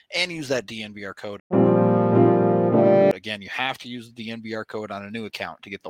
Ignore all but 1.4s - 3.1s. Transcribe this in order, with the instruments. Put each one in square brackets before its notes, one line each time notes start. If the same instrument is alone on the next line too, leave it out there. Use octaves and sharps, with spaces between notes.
[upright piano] A#2 G3 C4 F4 [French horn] F3
[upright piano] A#2 G3 C4 F4
[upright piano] D3 A3 D4 F4 [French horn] G3